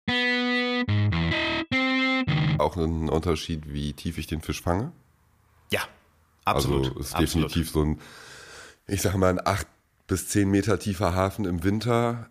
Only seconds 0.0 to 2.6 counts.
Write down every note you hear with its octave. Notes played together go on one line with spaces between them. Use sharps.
B3
G#2
E2
E4 D#5
C4
C#2 D#3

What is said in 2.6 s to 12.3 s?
auch einen Unterschied, wie tief ich den Fisch fange? Ja, absolut. Also ist definitiv so ein, ich sag mal, ein acht bis zehn Meter tiefer Hafen im Winter